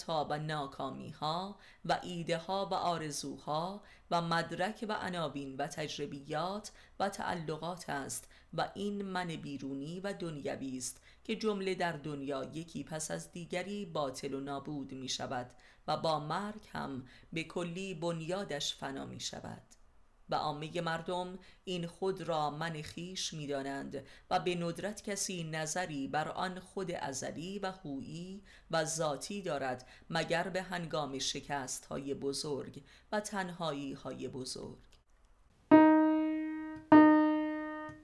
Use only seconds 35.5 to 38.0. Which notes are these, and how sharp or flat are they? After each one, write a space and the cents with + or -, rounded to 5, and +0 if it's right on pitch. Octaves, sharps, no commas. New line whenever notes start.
D#4 +5
D#4 -25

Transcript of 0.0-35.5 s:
ها و ناکامی ها و ایده ها و آرزوها و مدرک و عناوین و تجربیات و تعلقات است و این من بیرونی و دنیوی است که جمله در دنیا یکی پس از دیگری باطل و نابود می شود و با مرگ هم به کلی بنیادش فنا می شود و عامه مردم این خود را من خیش می دانند و به ندرت کسی نظری بر آن خود ازلی و هویی و ذاتی دارد مگر به هنگام شکست های بزرگ و تنهایی های بزرگ.